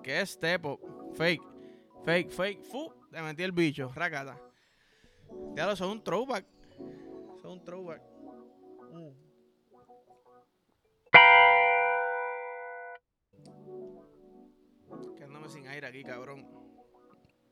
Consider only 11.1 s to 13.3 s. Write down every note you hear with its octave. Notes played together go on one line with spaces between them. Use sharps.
B4 F5 G5 A#5 B5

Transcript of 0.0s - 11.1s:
¿Qué es tepo? Fake. Fake, fake. Fu. Te metí el bicho. Racata. Ya lo son un throwback. Son un throwback. Mm.